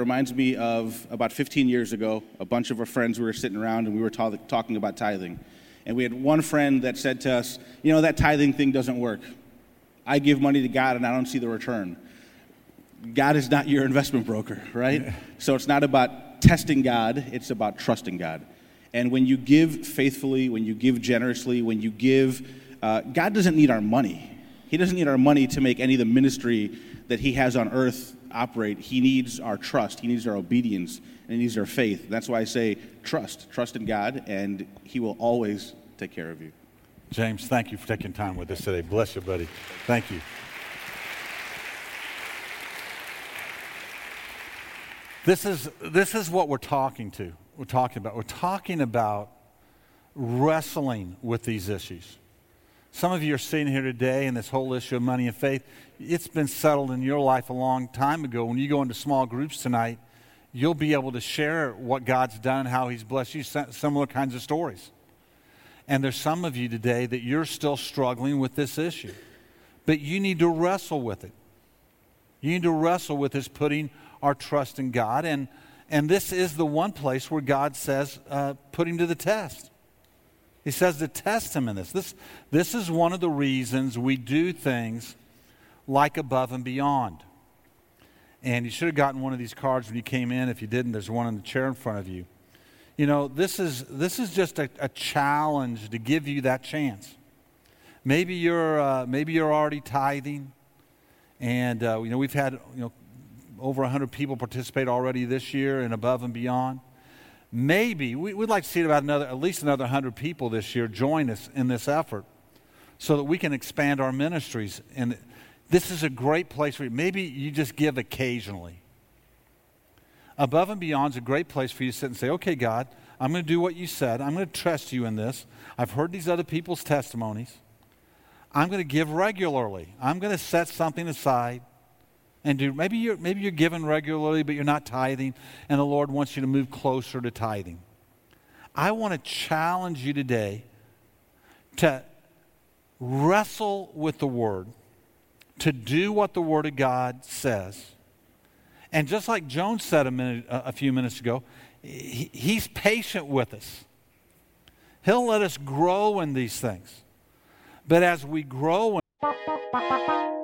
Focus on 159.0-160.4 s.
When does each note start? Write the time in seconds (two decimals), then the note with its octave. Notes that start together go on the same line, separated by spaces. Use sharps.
159.22 D4 G#4 B4 D#5
159.47 D#4
159.73 B3 F4 B4 D#5 G#5
159.90 C4
160.08 D#4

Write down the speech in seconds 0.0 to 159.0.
reminds me of about 15 years ago. A bunch of our friends, we were sitting around and we were ta- talking about tithing. And we had one friend that said to us, You know, that tithing thing doesn't work. I give money to God and I don't see the return. God is not your investment broker, right? So it's not about testing God, it's about trusting God. And when you give faithfully, when you give generously, when you give, uh, God doesn't need our money. He doesn't need our money to make any of the ministry that He has on earth operate. He needs our trust, He needs our obedience, and He needs our faith. That's why I say trust. Trust in God, and He will always take care of you. James, thank you for taking time with us today. Bless you, buddy. Thank you. This is, this is what we're talking to. We're talking about. We're talking about wrestling with these issues. Some of you are sitting here today, and this whole issue of money and faith, it's been settled in your life a long time ago. When you go into small groups tonight, you'll be able to share what God's done, how He's blessed you, similar kinds of stories. And there's some of you today that you're still struggling with this issue. But you need to wrestle with it. You need to wrestle with this putting our trust in God. And, and this is the one place where God says, uh, put him to the test. He says to test him in this. this. This is one of the reasons we do things like above and beyond. And you should have gotten one of these cards when you came in. If you didn't, there's one in the chair in front of you. You know, this is, this is just a, a challenge to give you that chance. Maybe you're, uh, maybe you're already tithing, and uh, you know we've had you know over 100 people participate already this year and above and beyond. Maybe we, would like to see about another, at least another 100 people this year join us in this effort, so that we can expand our ministries. And this is a great place for you. Maybe you just give occasionally. Above and beyond is a great place for you to sit and say, okay, God, I'm going to do what you said. I'm going to trust you in this. I've heard these other people's testimonies. I'm going to give regularly. I'm going to set something aside and do. Maybe you're, maybe you're giving regularly, but you're not tithing, and the Lord wants you to move closer to tithing. I want to challenge you today to wrestle with the Word, to do what the Word of God says. And just like Joan said a, minute, a few minutes ago, he, he's patient with us. He'll let us grow in these things. But as we grow